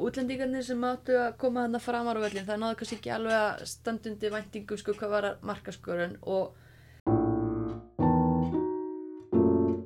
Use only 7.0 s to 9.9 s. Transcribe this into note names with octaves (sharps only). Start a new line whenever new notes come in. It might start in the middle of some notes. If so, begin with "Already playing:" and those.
A#1 A2
E2 D#3 B3 A5
D#4 F#4
F#2 A#2 A3